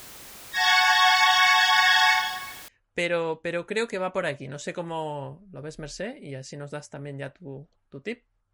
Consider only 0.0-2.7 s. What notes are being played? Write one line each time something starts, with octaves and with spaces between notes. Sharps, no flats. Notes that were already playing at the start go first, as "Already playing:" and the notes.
F#5 A5 C#6 G#6 A#6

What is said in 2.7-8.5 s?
pero, pero creo que va por aquí. No sé cómo lo ves, Merced, y así nos das también ya tu, tu tip.